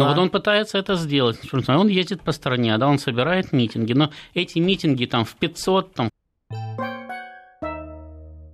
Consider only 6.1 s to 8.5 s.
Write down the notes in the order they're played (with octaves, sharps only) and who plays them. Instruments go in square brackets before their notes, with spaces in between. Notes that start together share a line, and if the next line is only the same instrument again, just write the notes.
[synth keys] A2 A4 G5
[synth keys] A#3 C#7 [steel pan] C5 C#5 G5
[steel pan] F#5 [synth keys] G6 G#6
[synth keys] D#2 [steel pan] D#4 E5